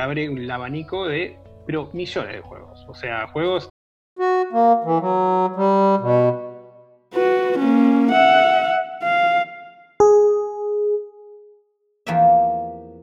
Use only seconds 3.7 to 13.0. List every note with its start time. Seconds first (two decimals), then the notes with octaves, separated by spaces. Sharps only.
4.19 F#4
4.53 A#3
4.84 E3
5.00 F#3
5.56 G3
6.00 B2
7.13 F#4 B4
7.59 A#3 C#4
8.12 E5 F#5
9.03 F5
10.00 G#4
12.07 E2 F3 A#3 C4 G4 E5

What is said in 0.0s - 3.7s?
abre un abanico de, pero millones de juegos. O sea, juegos,